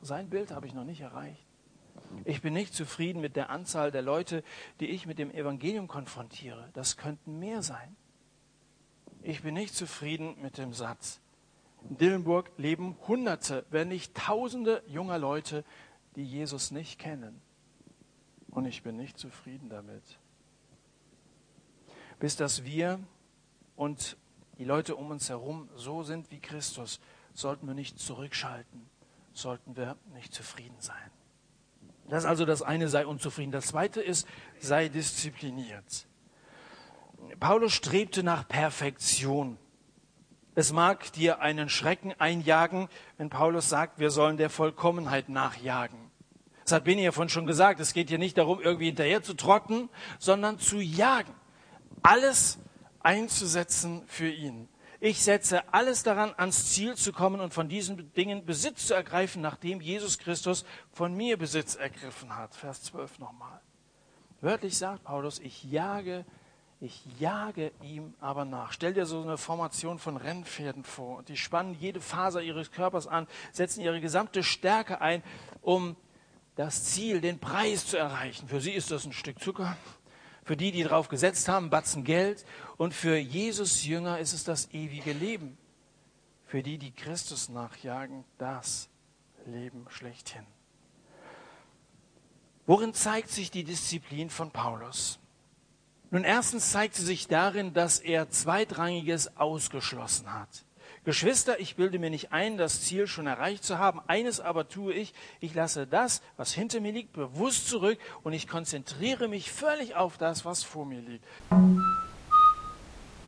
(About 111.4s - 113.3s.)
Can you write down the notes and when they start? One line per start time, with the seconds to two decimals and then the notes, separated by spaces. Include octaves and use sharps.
111.52 F#3
111.77 E6
112.31 D#6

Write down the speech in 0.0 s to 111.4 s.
Sein Bild habe ich noch nicht erreicht. Ich bin nicht zufrieden mit der Anzahl der Leute, die ich mit dem Evangelium konfrontiere. Das könnten mehr sein. Ich bin nicht zufrieden mit dem Satz. In Dillenburg leben Hunderte, wenn nicht Tausende junger Leute, die Jesus nicht kennen. Und ich bin nicht zufrieden damit. Bis dass wir und die Leute um uns herum so sind wie Christus, sollten wir nicht zurückschalten, sollten wir nicht zufrieden sein. Das ist also das eine, sei unzufrieden. Das zweite ist, sei diszipliniert. Paulus strebte nach Perfektion. Es mag dir einen Schrecken einjagen, wenn Paulus sagt, wir sollen der Vollkommenheit nachjagen. Das hat Benny ja vorhin schon gesagt. Es geht hier nicht darum, irgendwie hinterher zu trotten, sondern zu jagen. Alles einzusetzen für ihn. Ich setze alles daran, ans Ziel zu kommen und von diesen Dingen Besitz zu ergreifen, nachdem Jesus Christus von mir Besitz ergriffen hat. Vers 12 nochmal. Wörtlich sagt Paulus, ich jage, ich jage ihm aber nach. Stell dir so eine Formation von Rennpferden vor. Und die spannen jede Faser ihres Körpers an, setzen ihre gesamte Stärke ein, um das Ziel, den Preis zu erreichen. Für sie ist das ein Stück Zucker, für die, die drauf gesetzt haben, Batzen Geld. Und für Jesus Jünger ist es das ewige Leben. Für die, die Christus nachjagen, das Leben schlechthin. Worin zeigt sich die Disziplin von Paulus? Nun, erstens zeigt sie sich darin, dass er Zweitrangiges ausgeschlossen hat. Geschwister, ich bilde mir nicht ein, das Ziel schon erreicht zu haben. Eines aber tue ich, ich lasse das, was hinter mir liegt, bewusst zurück und ich konzentriere mich völlig auf das, was vor mir liegt.